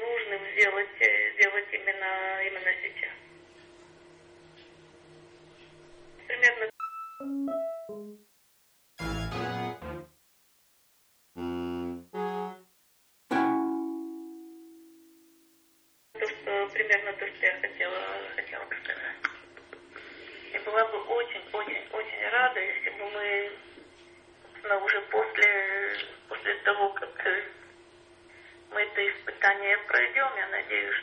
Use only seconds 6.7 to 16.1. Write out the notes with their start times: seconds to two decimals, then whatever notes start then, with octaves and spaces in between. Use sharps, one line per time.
6.80 E6
7.20 C#4
7.48 E5
7.89 G#3
8.98 A1 E3 F5 G#6
9.31 F#2 A#2 B3 G#4 F#5
9.81 D#2 F3
11.37 F2
12.14 F#3 G#4
13.31 C#4 E4 F#4 G5 G#5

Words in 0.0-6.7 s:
нужным сделать, э, сделать именно, именно сейчас. Примерно